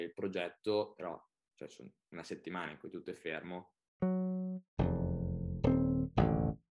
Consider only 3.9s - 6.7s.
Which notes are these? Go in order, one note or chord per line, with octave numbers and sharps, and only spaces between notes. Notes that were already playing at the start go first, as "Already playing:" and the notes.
F#3
F1 E2
D#1 C4
E1 A1 D#2 D3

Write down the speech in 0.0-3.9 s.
il progetto, però cioè sono una settimana in cui tutto è fermo,